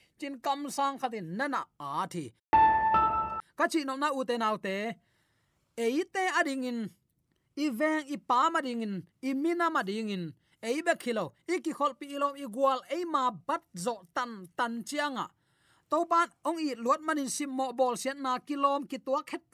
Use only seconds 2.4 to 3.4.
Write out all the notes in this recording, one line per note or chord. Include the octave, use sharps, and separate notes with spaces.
A5
E6